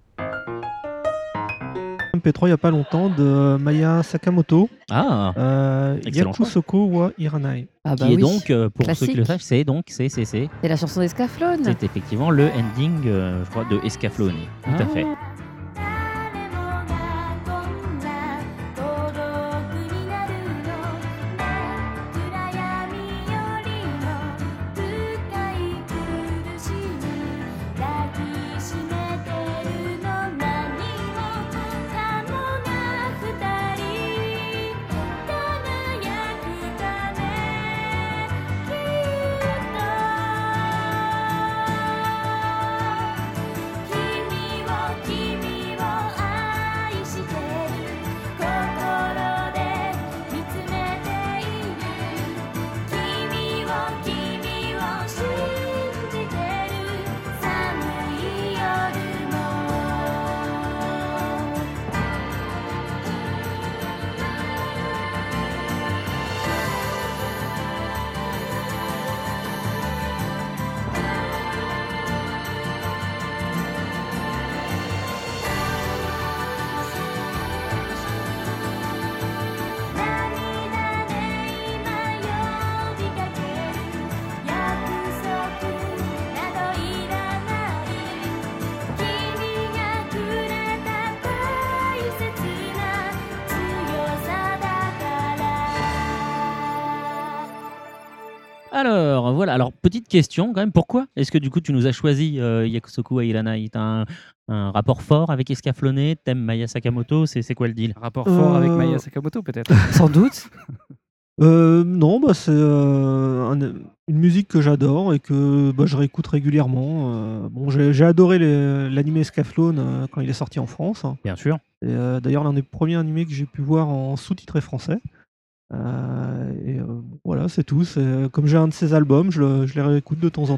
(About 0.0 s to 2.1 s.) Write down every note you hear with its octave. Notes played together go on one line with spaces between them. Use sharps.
G#1
F6
A#2
G#5
D4
D#5
G#2
D#7
C2
F#3
A6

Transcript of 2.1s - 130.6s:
MP3 il n'y a pas longtemps de Maya Sakamoto, Ah euh. Yakusoko wa Iranai. Ah bah Qui est oui. donc, euh, pour ceux qui le savent, c'est donc, c'est, c'est, c'est, C'est la chanson d'Escaflowne. c'est effectivement le ending, euh, je crois, de Escaflowne. Tout à fait. Question quand même. Pourquoi est-ce que du coup, tu nous as choisi euh, Yakusoku Airanai T'as un, un rapport fort avec Escaflowne T'aimes Maya Sakamoto? C'est c'est quoi le deal? Un rapport fort avec Euh, Maya Sakamoto, peut-être Sans doute. Euh, non, bah, c'est euh, un- une musique que j'adore et que bah, je réécoute régulièrement. Euh, bon, j'ai adoré l'anime Scaflone euh, quand il est sorti en France. Bien sûr. Euh, D'ailleurs, l'un des premiers animés que j'ai pu voir en sous-titré français. Euh, et euh, voilà, c'est tout. C'est- Comme j'ai un de ses albums, je, le- je les réécoute de temps en